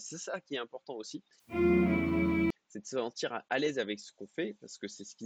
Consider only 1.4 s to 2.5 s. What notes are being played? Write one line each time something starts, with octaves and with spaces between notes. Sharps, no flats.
E2 C#3 F#3 A3 F4
E4